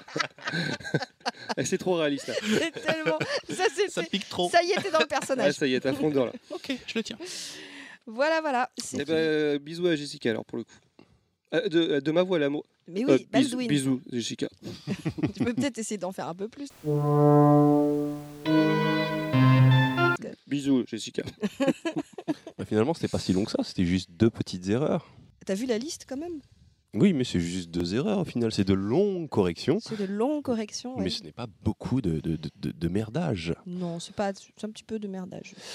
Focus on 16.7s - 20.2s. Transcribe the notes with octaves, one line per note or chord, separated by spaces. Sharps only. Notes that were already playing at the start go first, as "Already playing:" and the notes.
D3
D#3 G#3 D#4 B4 C#6 G6
C3
A5
F4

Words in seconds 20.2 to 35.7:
quand même. Bisous, Jessica. Bah, finalement, c'était pas si long que ça, c'était juste deux petites erreurs. T'as vu la liste quand même? Oui, mais c'est juste deux erreurs au final, c'est de longues corrections, C'est de longues corrections. ouais. mais ce n'est pas beaucoup de, de, de- merdage. Non, c'est pas, c'est un petit peu de merdage.